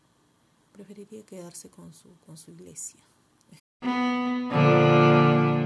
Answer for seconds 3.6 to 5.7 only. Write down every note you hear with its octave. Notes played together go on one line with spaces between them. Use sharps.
B3
A#2 D3 F3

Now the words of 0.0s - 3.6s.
preferiría quedarse con su con su iglesia